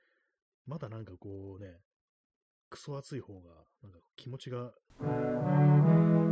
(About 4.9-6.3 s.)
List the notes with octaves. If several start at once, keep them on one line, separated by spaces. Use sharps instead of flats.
B2 D3
D3 F#3
E3 G#3